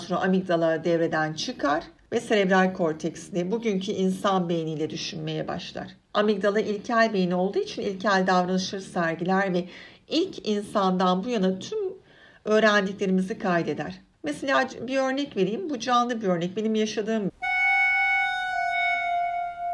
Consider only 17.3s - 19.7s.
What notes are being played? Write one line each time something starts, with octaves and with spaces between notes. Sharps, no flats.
F#5 G5
F5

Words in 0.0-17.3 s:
sonra amigdala devreden çıkar ve serebral korteksini bugünkü insan beyniyle düşünmeye başlar. Amigdala ilkel beyni olduğu için ilkel davranışları sergiler ve ilk insandan bu yana tüm öğrendiklerimizi kaydeder. Mesela bir örnek vereyim. Bu canlı bir örnek. Benim yaşadığım